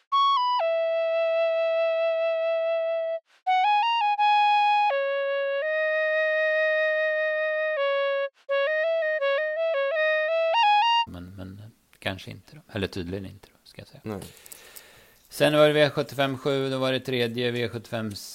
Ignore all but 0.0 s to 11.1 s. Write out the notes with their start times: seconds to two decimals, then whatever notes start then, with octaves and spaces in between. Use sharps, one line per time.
0.12 C#6
0.37 B5
0.60 E5
3.47 F#5
3.64 G#5
3.83 A#5
4.01 G#5
4.18 G#5
4.90 C#5
5.62 D#5
7.77 C#5
8.49 C#5
8.67 D#5
8.84 E5
9.02 D#5
9.20 C#5
9.38 D#5
9.56 E5
9.74 C#5
9.91 E5
9.96 D#5
10.28 E5
10.54 A#5
10.63 G#5
10.82 A#5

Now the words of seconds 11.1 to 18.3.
men, men kanske inte då. Eller tydligen inte då, ska jag säga. Nej. Sen var det V75 7, då var det tredje V75